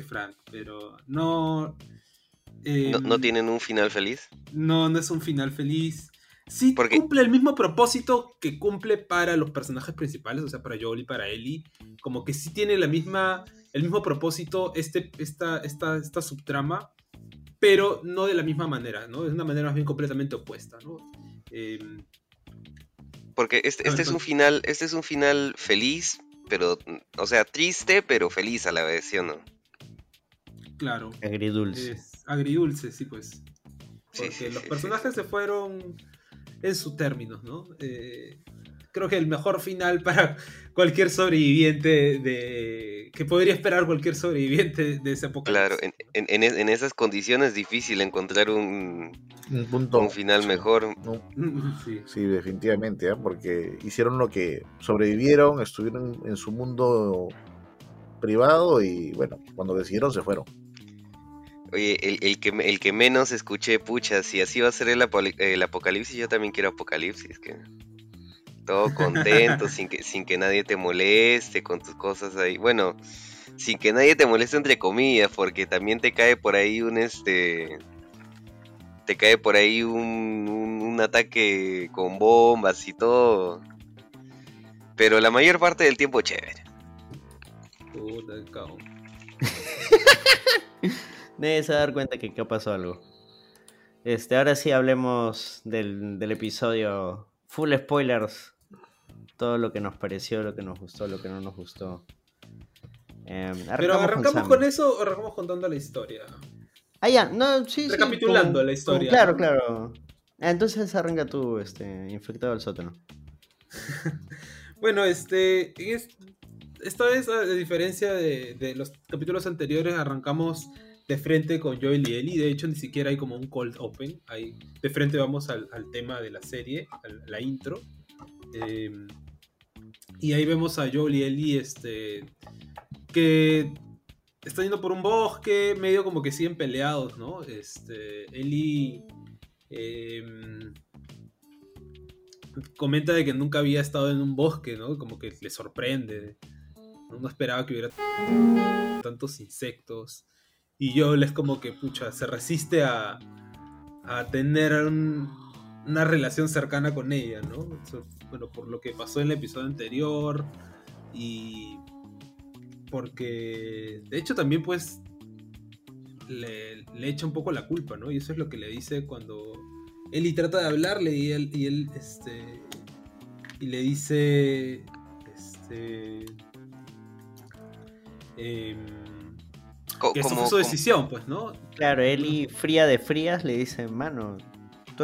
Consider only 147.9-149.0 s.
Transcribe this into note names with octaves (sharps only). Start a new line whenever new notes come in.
G#4
G#3
G3 A#3
G#4